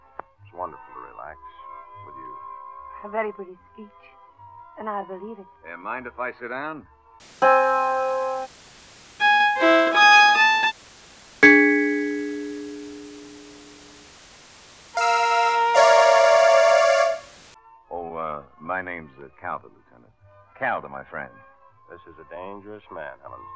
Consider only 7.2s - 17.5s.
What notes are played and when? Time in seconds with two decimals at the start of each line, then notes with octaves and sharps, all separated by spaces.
7.42 C4 G#5
9.21 G#5
9.57 E4 C5
9.93 G#5 D#6
10.37 A5
11.43 D4 G#4 G#6 B6 C#7
14.97 A#4 F5 E6
15.75 C#5 D5 E5 F5